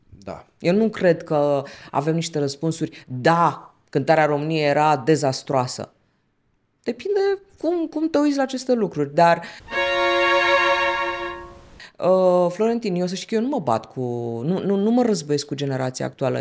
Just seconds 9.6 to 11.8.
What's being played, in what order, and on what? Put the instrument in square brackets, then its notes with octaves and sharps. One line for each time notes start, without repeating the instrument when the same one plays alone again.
[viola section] F4 C#5 A#5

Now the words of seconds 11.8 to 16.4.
uh, Florentin, eu să știi că eu nu mă bat cu... Nu, nu, nu mă războiesc cu generația actuală.